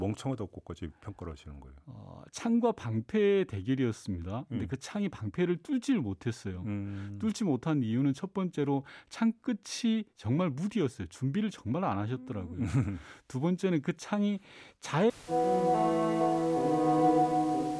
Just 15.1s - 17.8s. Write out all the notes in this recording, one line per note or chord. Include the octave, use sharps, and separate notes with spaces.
E3 B3
F#3
E3
A3
B3
C3
D#3
E3
D#3
C3
D#3